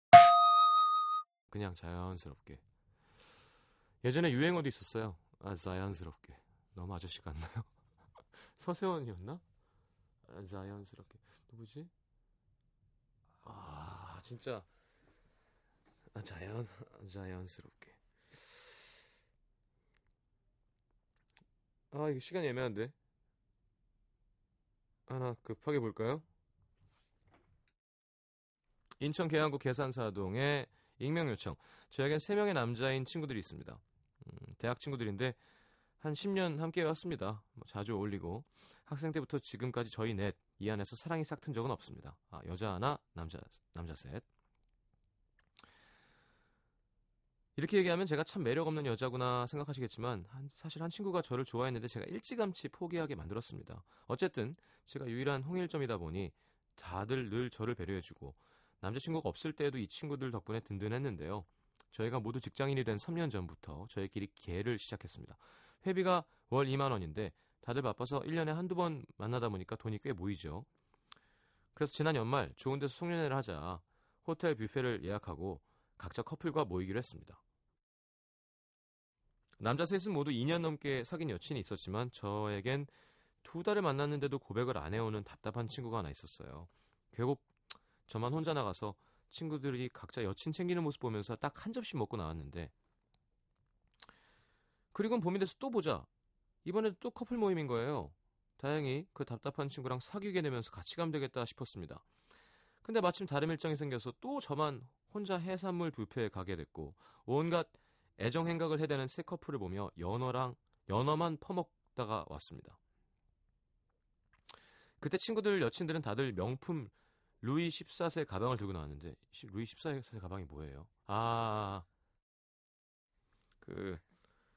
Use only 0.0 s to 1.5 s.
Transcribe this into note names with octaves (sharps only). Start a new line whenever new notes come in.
F5 D#6